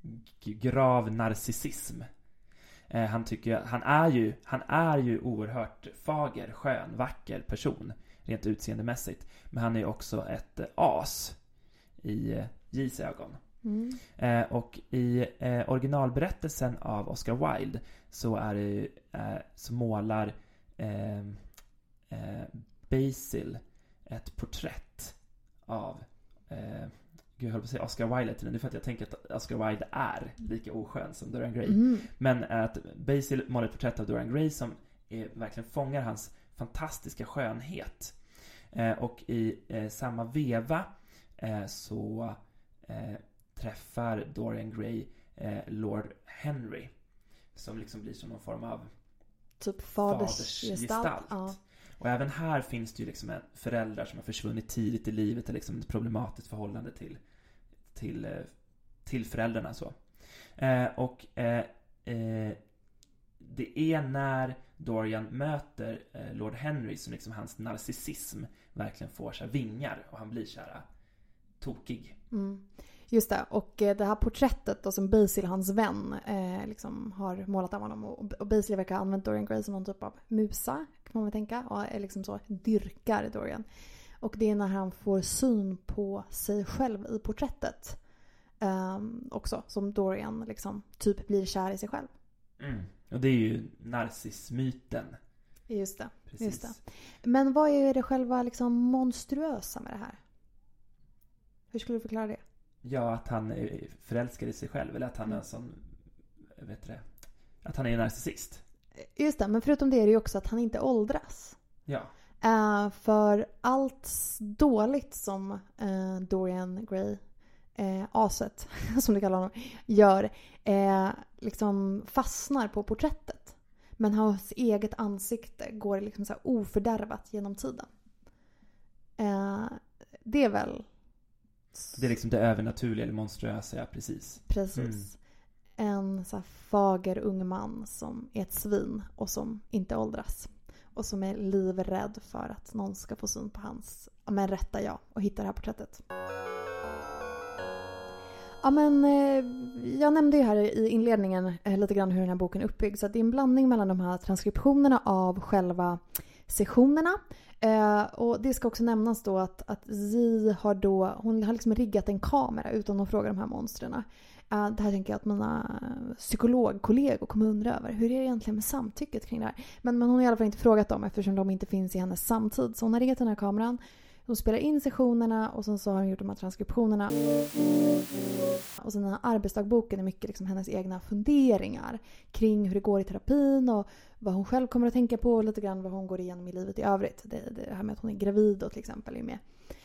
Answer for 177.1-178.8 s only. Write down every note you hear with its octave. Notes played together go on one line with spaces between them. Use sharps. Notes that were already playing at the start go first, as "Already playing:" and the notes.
Already playing: D3 A#3 D4
D5
C#3 F#3 A#3 D4
D5
B2 G3 C#4
C#5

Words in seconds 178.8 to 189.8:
Och sen den här arbetsdagboken är mycket liksom hennes egna funderingar kring hur det går i terapin och vad hon själv kommer att tänka på och lite grann vad hon går igenom i livet i övrigt. Det, det här med att hon är gravid och till exempel är med